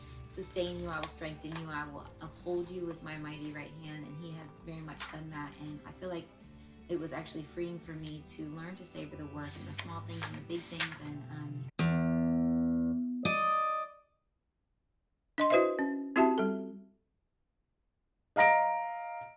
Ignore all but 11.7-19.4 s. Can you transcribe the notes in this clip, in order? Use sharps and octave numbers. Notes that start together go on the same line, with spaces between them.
E2
D5 D#5
D4 D#5 C6
E4 F#4 B4 C5 D#5 E5
C#4
C4 E4 F#4 G4 E5 A5
G3 A4
D#5 F5 A#5 A#6 D7